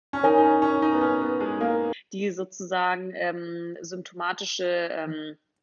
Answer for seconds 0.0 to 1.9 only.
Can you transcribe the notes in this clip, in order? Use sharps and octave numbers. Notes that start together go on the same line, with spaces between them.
C#4
D#4 A#4 C#5 G#5
D#4
C#4
C#4
D#4
B3
C#4
B3
G#3
A#3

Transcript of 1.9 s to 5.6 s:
die sozusagen ähm, symptomatische ähm,